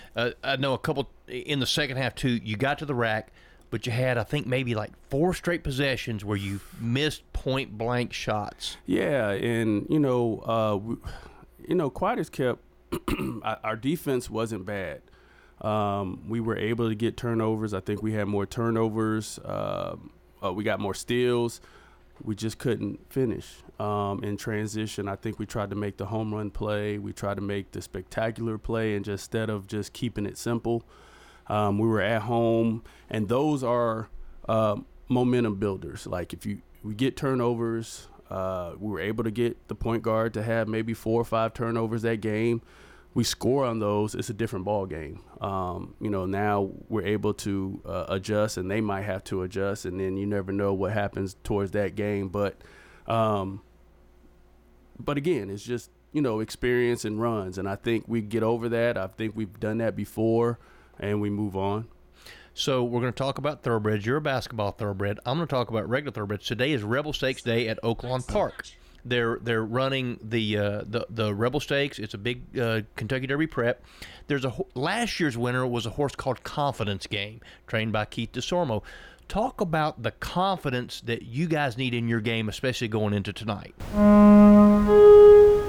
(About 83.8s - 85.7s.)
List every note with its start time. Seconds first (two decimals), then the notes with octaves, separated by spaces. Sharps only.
83.92 G#3
84.86 G#4